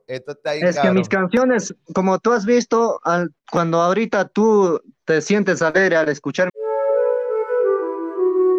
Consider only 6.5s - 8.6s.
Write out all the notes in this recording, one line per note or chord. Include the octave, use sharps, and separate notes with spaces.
A4 C#5
B4
A4
B4
G4
E4
E4
F#4
F#4